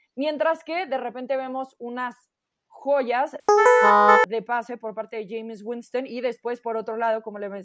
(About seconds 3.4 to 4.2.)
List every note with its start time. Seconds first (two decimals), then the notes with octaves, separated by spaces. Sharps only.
3.49 G#4
3.57 A4
3.66 B4
3.82 G#3
4.08 A4